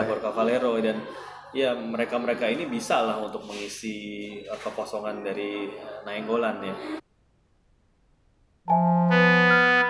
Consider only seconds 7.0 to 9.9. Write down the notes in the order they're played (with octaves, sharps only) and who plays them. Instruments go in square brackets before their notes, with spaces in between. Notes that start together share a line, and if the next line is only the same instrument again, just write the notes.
[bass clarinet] F3 [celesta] E5 G#5 A5
[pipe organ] B3
[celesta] F6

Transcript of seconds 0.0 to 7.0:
Borja Valero dan ya mereka-mereka ini bisa lah untuk mengisi uh, kekosongan dari uh, Nainggolan ya.